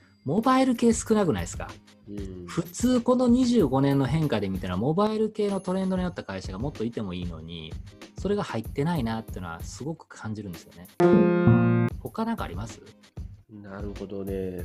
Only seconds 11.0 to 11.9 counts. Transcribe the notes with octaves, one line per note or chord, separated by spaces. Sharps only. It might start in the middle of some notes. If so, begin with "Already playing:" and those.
Already playing: F3
G#3
A#2